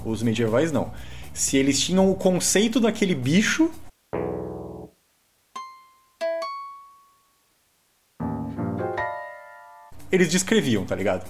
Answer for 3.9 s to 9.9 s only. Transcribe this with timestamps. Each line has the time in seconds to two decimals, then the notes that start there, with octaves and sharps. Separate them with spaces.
4.13 B1 E2
5.56 C6
6.21 E4
6.42 C#6
8.20 A1 D#2
8.57 G2 A#2 F3
8.78 F4 F#4 G#4 C5 D#5 G5
8.97 D5 D#5 F5 A5 B5 A#6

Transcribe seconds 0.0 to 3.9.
os medievais não se eles tinham o conceito daquele bicho,